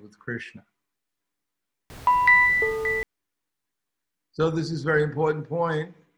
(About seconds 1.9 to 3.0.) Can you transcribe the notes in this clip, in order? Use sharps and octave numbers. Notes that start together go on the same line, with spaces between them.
B5
B6
A4
B6